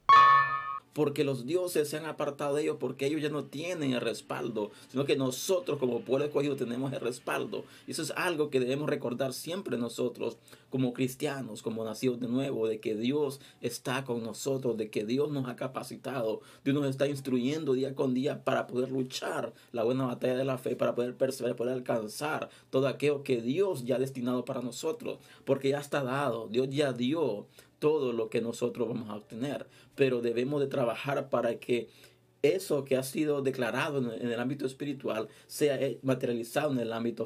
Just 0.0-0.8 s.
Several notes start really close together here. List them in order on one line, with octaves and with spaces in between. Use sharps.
C#6 A6 D#6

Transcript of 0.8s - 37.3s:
porque los dioses se han apartado de ellos, porque ellos ya no tienen el respaldo, sino que nosotros como pueblo escogido tenemos el respaldo. Y eso es algo que debemos recordar siempre nosotros como cristianos, como nacidos de nuevo, de que Dios está con nosotros, de que Dios nos ha capacitado, Dios nos está instruyendo día con día para poder luchar la buena batalla de la fe, para poder perseverar, poder alcanzar todo aquello que Dios ya ha destinado para nosotros, porque ya está dado, Dios ya dio todo lo que nosotros vamos a obtener, pero debemos de trabajar para que eso que ha sido declarado en el ámbito espiritual sea eh, materializado en el ámbito